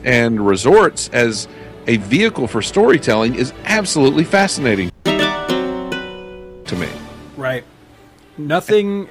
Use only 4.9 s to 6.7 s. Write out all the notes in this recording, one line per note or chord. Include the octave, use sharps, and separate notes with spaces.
G3 D#4 E5 A#5
D5 E5 F#5 D6
F#3 C4
B4